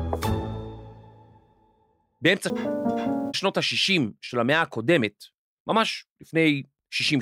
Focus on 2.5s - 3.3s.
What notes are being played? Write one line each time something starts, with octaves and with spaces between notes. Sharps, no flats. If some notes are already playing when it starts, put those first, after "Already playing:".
Already playing: A3 B3
D4
A#3
C#4